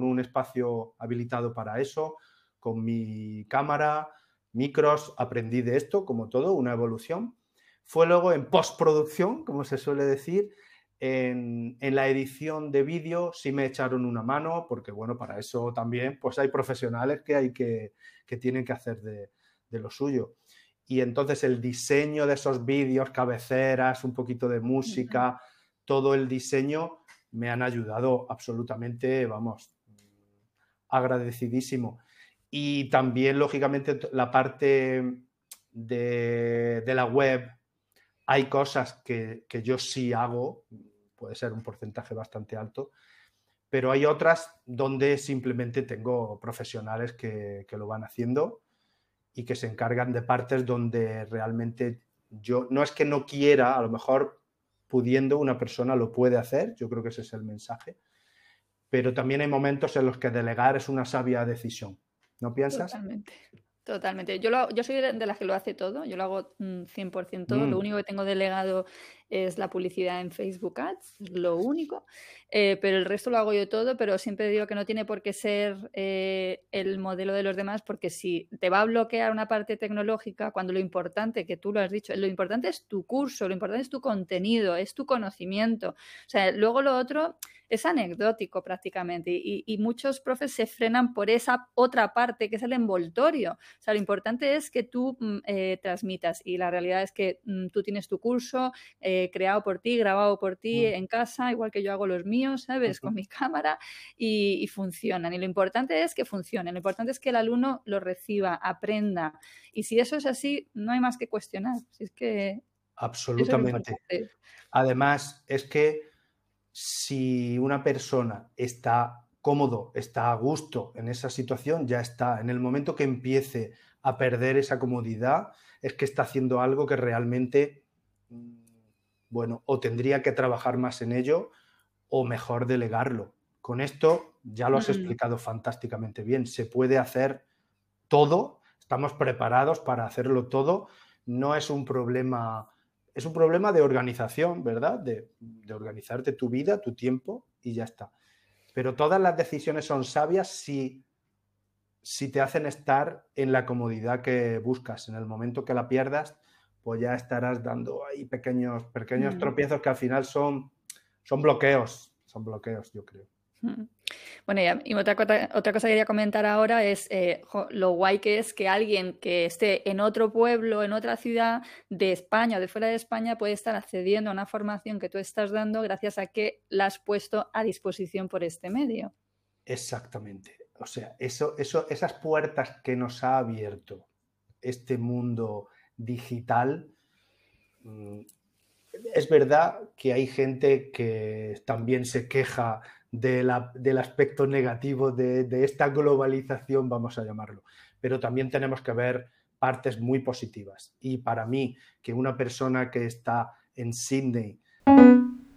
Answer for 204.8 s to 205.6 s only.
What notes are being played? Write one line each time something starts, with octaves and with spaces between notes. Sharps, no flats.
C#4
B3